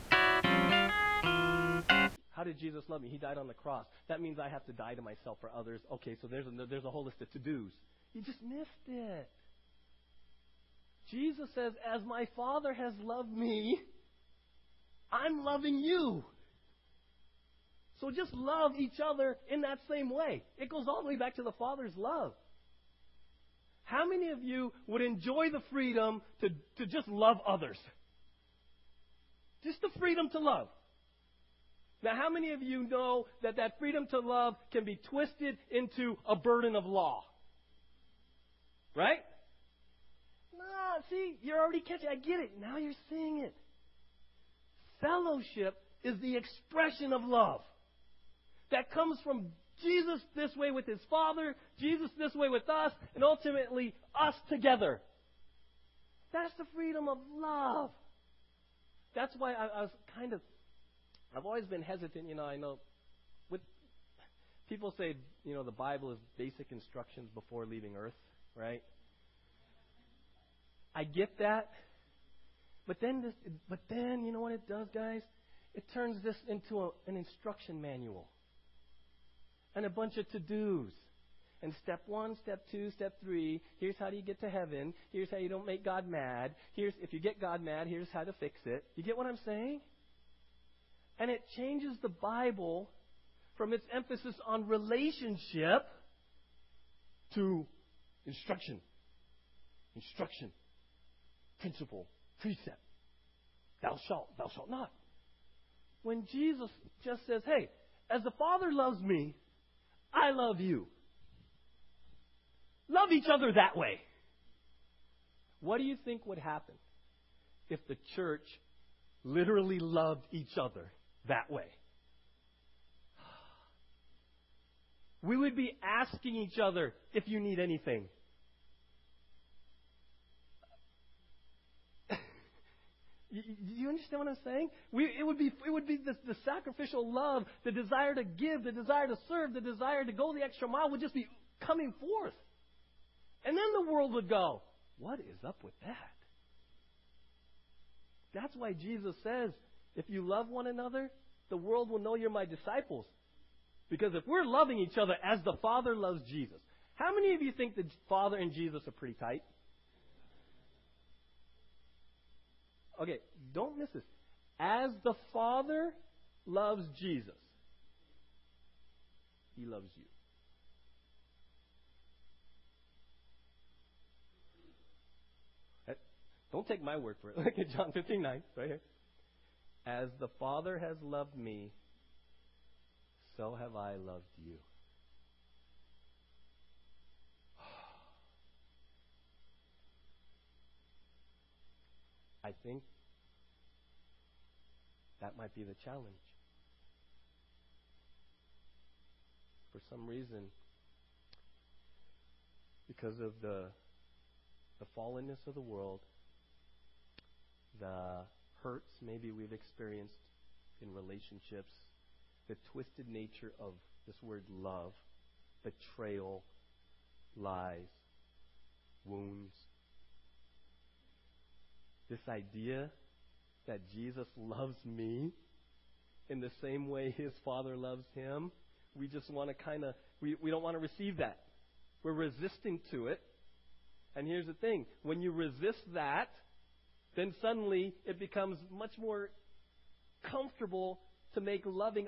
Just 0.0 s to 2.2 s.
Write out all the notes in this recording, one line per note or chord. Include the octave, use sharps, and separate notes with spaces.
E4 F#4 C#5 D5
F3 G3 C4 C#4 F4
G3 F4 F5
G#4
E3 F4
G3 C#4 C5 F5 F#5